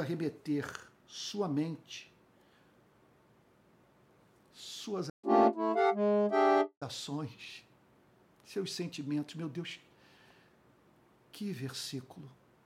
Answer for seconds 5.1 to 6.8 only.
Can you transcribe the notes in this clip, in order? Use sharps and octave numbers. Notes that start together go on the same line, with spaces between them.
A3 A#3 C#4 D4 F4 G4
A3 E4
G4 A4 F5 F#5
G#3
D4 G4 G#4 E5 G5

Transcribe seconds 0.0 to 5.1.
remeter sua mente, suas